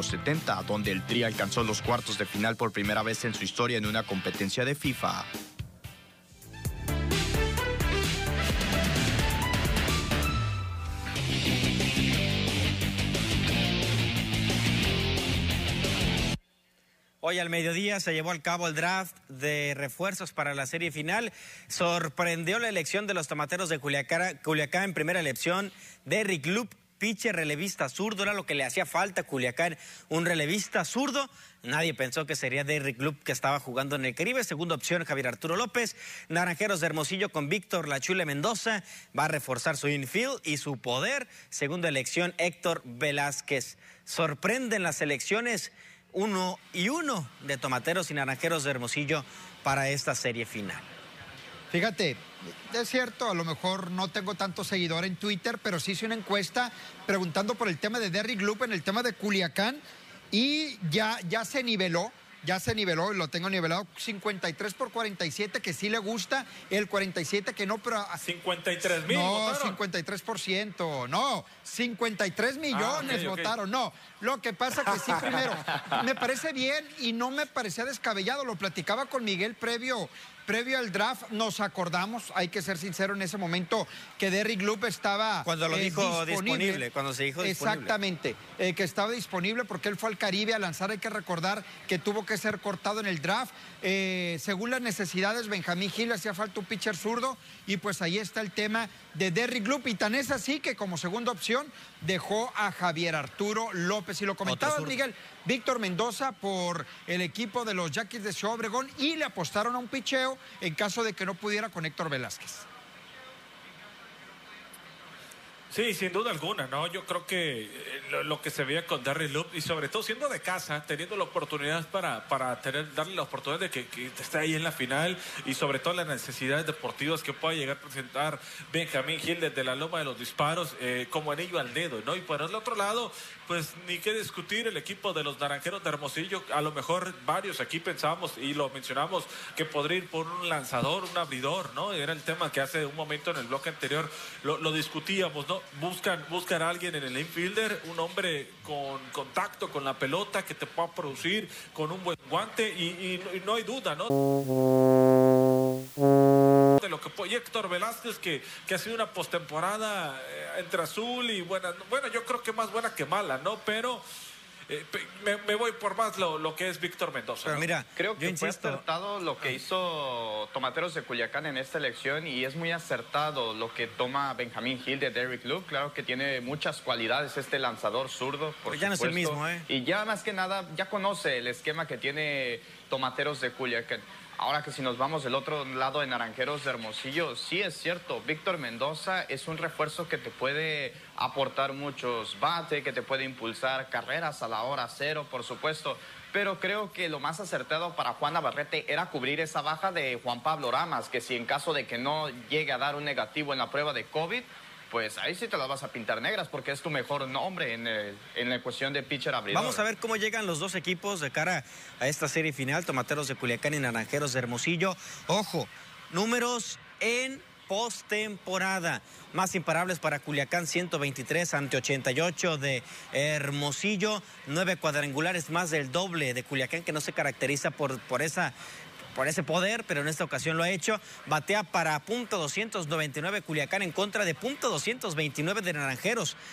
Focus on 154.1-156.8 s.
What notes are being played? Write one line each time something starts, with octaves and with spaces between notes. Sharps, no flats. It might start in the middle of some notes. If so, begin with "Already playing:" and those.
Already playing: C#3
C3
C#3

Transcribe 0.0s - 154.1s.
70, donde el Tri alcanzó los cuartos de final por primera vez en su historia en una competencia de FIFA. Hoy al mediodía se llevó al cabo el draft de refuerzos para la serie final. Sorprendió la elección de los tomateros de Culiacán, Culiacán en primera elección. Derrick Loop, pitcher relevista zurdo, era lo que le hacía falta a Culiacán, un relevista zurdo. Nadie pensó que sería Derrick Loop que estaba jugando en el Caribe. Segunda opción, Javier Arturo López. Naranjeros de Hermosillo con Víctor Lachule Mendoza. Va a reforzar su infield y su poder. Segunda elección, Héctor Velázquez. Sorprenden las elecciones uno y uno de Tomateros y Naranjeros de Hermosillo para esta serie final. Fíjate, es cierto, a lo mejor no tengo tanto seguidor en Twitter, pero sí hice una encuesta preguntando por el tema de Derrick Loop en el tema de Culiacán y ya, ya se niveló ya se niveló, lo tengo nivelado 53 por 47 que sí le gusta, el 47 que no, pero... 53 mil. No, 53%, no, 53 millones ah, votaron, no. Lo que pasa que sí, primero, me parece bien y no me parecía descabellado, lo platicaba con Miguel previo previo al draft nos acordamos, hay que ser sincero en ese momento, que Derrick Loop estaba Cuando lo eh, dijo disponible, cuando se dijo disponible. Exactamente, eh, que estaba disponible porque él fue al Caribe a lanzar, hay que recordar que tuvo que ser cortado en el draft. Eh, según las necesidades, Benjamín Gil hacía falta un pitcher zurdo y pues ahí está el tema de Derrick Loop y tan es así que como segunda opción dejó a Javier Arturo López y lo comentaba Miguel, Víctor Mendoza por el equipo de los Yaquis de Ciudad Obregón y le apostaron a un picheo en caso de que no pudiera con Héctor Velázquez. Sí, sin duda alguna, ¿no? Yo creo que eh, lo, que se veía con Darry Loop y sobre todo siendo de casa, teniendo la oportunidad para, para tener, darle la oportunidad de que, esté ahí en la final y sobre todo las necesidades deportivas que pueda llegar a presentar Benjamín Gil desde la loma de los disparos eh, como anillo al dedo, ¿no? Y por el otro lado, pues ni qué discutir el equipo de los Naranjeros de Hermosillo, a lo mejor varios aquí pensamos y lo mencionamos que podría ir por un lanzador, un abridor, ¿no? Era el tema que hace un momento en el bloque anterior lo discutíamos, ¿no? Buscan, buscan a alguien en el infielder, un hombre con contacto con la pelota que te pueda producir con un buen guante y, no hay duda, ¿no?